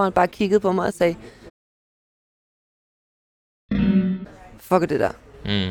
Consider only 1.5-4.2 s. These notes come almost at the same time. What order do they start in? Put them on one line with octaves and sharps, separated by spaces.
A3 A#3 F#3 G3